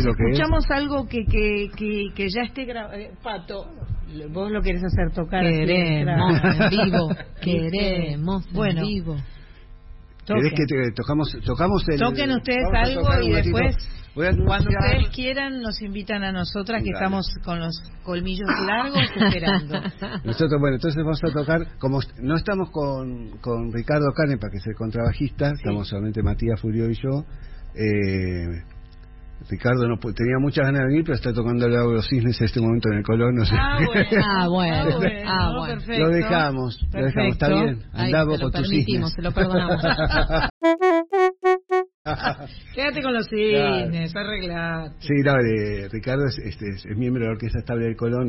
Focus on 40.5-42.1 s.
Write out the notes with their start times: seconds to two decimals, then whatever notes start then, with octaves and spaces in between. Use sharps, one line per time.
40.64 E4
40.81 F#4
40.91 E4
41.13 G4
41.18 F#4
41.45 F#4
41.71 F#4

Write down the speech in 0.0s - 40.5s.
lo que es. Escuchamos algo que, que, que, que ya esté grabado. Pato, vos lo querés hacer tocar. Queremos en vivo, queremos en bueno, vivo. ¿Querés que te- tocamos, tocamos el... Toquen ustedes algo y después, cuando ustedes quieran, nos invitan a nosotras que Dale. estamos con los colmillos largos esperando. Nosotros, bueno, entonces vamos a tocar, como no estamos con, con Ricardo Canepa, que es el contrabajista, estamos solamente Matías Furio y yo. Eh, Ricardo no pu- tenía muchas ganas de venir, pero está tocando el lago de los cisnes en este momento en el Colón. No sé. Ah, bueno. Ah, bueno. Ah, bueno, Ah, perfecto. Lo dejamos, lo dejamos, está bien. Ahí, Andamos con tus permitimos, cisnes. se lo perdonamos.